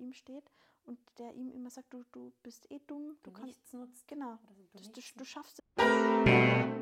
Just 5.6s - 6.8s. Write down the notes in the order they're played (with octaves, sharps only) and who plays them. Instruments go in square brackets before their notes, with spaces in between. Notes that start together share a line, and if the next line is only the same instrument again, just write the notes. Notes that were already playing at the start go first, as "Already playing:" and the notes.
[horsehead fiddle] A3 C4 [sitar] G4 A#4 [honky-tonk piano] B4 A#5 B5
[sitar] G2 [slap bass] B2 [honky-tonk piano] G3 F#4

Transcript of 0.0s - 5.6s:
ihm steht und der ihm immer sagt, du, du bist eh dumm, du, du kannst, nichts nutzt. genau, du du, du schaffst